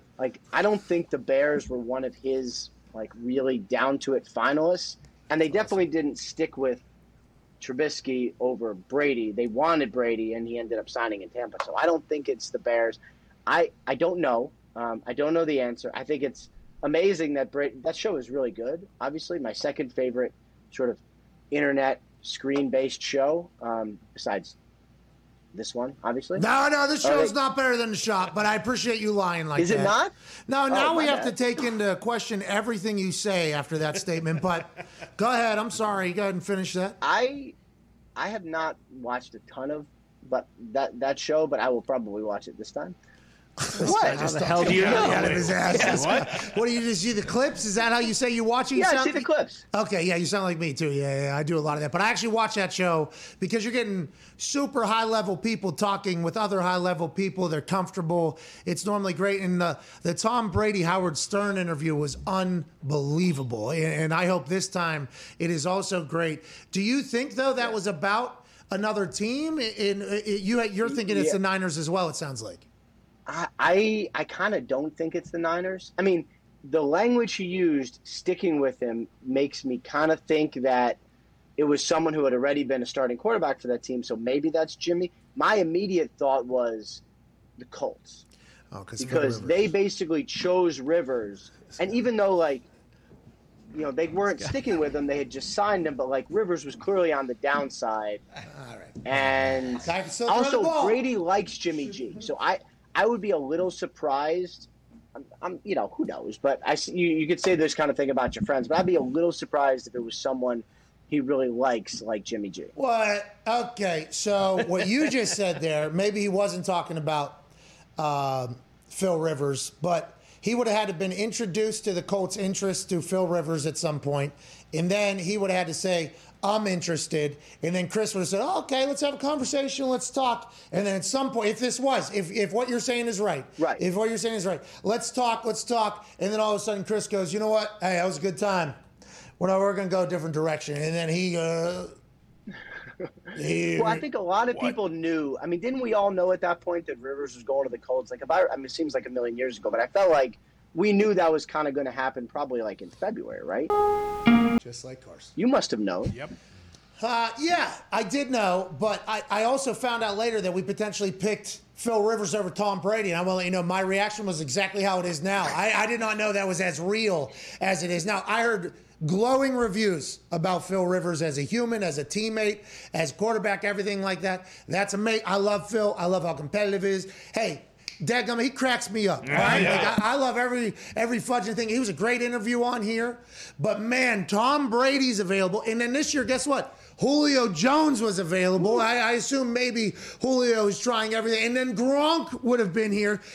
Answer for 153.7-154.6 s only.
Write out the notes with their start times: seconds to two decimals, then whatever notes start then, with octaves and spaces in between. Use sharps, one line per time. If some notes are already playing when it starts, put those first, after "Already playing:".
Already playing: G#4
154.27 A#3